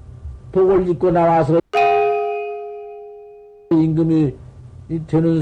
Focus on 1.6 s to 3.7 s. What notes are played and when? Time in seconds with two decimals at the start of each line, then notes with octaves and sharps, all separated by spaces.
1.73 G#4 F5 G5 D#7